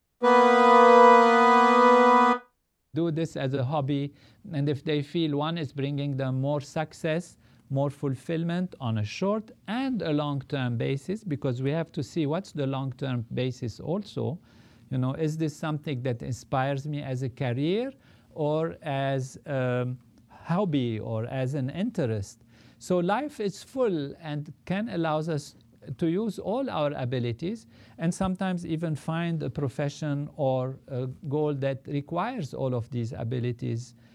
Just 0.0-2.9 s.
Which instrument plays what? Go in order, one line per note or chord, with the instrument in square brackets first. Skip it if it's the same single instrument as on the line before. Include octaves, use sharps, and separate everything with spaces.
[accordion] A#3 B3 B4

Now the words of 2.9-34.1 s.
do this as a hobby. And if they feel one is bringing them more success, more fulfillment on a short and a long term basis, because we have to see what's the long term basis also. You know, is this something that inspires me as a career or as a hobby or as an interest. So life is full and can allow us to use all our abilities and sometimes even find a profession or a goal that requires all of these abilities